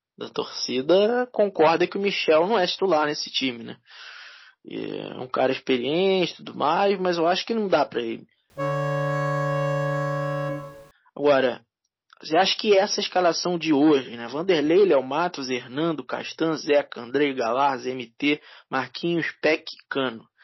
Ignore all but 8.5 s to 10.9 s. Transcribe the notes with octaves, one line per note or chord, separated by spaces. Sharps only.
D3 C#5